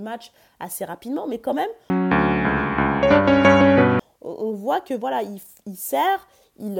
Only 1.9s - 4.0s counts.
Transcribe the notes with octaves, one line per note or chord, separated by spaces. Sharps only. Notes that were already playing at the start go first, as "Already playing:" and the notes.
Already playing: F#3 C#4
D2
C#2
C#2
C#5
G2 D4 D5
C#4 C#5
G2 C#4 C#5
C#4 C#5
B2 B4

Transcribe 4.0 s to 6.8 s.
on, voit que voilà, il, sert, il,